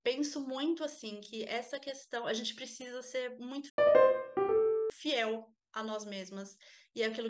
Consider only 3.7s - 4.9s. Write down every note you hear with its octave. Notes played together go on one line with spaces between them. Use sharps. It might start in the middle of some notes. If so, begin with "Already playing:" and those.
D5
D#5
C5
G4
A4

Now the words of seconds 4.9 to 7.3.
fiel a nós mesmas e aquilo